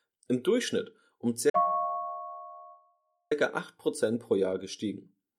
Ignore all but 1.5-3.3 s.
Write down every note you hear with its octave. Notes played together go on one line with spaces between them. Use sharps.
D#5 F5 C#6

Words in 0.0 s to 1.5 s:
im Durchschnitt um ca.